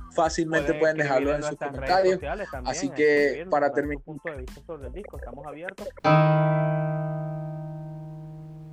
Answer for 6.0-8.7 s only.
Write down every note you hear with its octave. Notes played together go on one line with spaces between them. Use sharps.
D#3 E4 E5